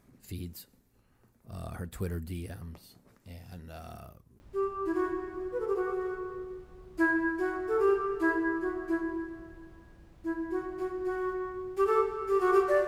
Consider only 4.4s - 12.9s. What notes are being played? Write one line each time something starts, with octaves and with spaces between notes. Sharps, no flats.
G4
E4
F#4
F#4
B4
A4
G4
F#4
E4
F#4
A4
G4
E4
F#4
E4
E4
F#4
F#4
F#4
G4
A4
G4
F#4
G4
D5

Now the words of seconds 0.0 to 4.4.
feeds, uh, her Twitter DMs, and uh,